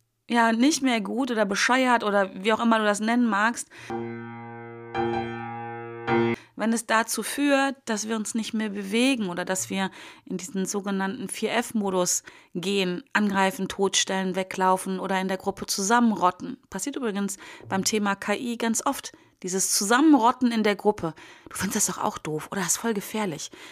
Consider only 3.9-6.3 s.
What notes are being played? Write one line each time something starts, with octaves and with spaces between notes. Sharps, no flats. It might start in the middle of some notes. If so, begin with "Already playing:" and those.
Already playing: A#2 G5
A#2 G5
G5
A#2 G5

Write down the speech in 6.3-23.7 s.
wenn es dazu führt, dass wir uns nicht mehr bewegen oder dass wir in diesen sogenannten 4F-Modus gehen, angreifen, totstellen, weglaufen oder in der Gruppe zusammenrotten. Passiert übrigens beim Thema KI ganz oft. Dieses Zusammenrotten in der Gruppe. Du findest das doch auch doof oder das ist voll gefährlich.